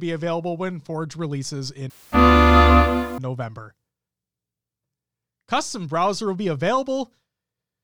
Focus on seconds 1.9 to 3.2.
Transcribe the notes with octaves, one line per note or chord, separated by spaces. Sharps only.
D2 B3 D4 F4 D#6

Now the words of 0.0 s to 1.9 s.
be available when Forge releases in